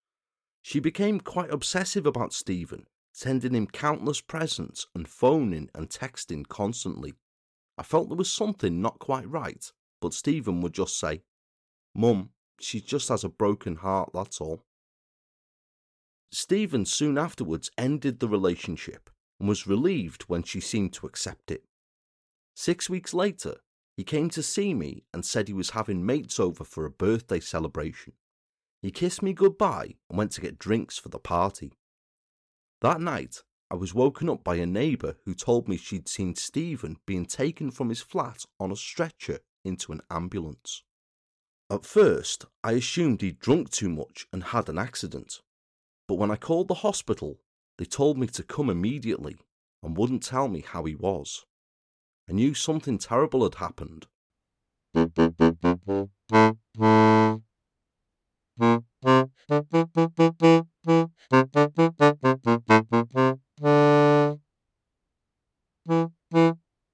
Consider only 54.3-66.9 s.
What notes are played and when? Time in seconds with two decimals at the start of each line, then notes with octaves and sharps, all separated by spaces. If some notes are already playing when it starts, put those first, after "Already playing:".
54.96 E2
55.18 E2
55.40 E2
55.64 F2
55.87 G2
56.32 A2
56.77 A2
58.60 A#2
59.05 C3
59.51 D3
59.74 E3
59.97 E3
60.19 E3
60.43 E3
60.87 E3
61.33 C3
61.56 D3
61.78 E3
62.01 D3
62.24 C3
62.47 A#2
62.70 A2
62.92 A#2
63.15 C3
63.60 D3
65.89 E3
66.34 E3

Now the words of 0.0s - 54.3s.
She became quite obsessive about Stephen, sending him countless presents and phoning and texting constantly. I felt there was something not quite right, but Stephen would just say, Mum, she just has a broken heart, that's all. Stephen soon afterwards ended the relationship and was relieved when she seemed to accept it. Six weeks later, he came to see me and said he was having mates over for a birthday celebration. He kissed me goodbye and went to get drinks for the party. That night, I was woken up by a neighbour who told me she'd seen Stephen being taken from his flat on a stretcher into an ambulance. At first, I assumed he'd drunk too much and had an accident. But when I called the hospital, they told me to come immediately and wouldn't tell me how he was. I knew something terrible had happened,